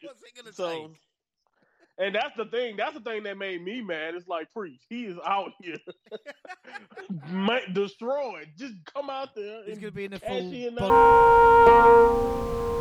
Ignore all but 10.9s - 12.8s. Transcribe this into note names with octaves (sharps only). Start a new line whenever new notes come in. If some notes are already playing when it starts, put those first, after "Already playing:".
Already playing: C4 A#4
A#3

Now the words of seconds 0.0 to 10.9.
What's it gonna So, take? And that's the thing. That's the thing that made me mad. It's like Priest. He is out here, Ma- destroyed. Just come out there. He's and going to be in a full in now.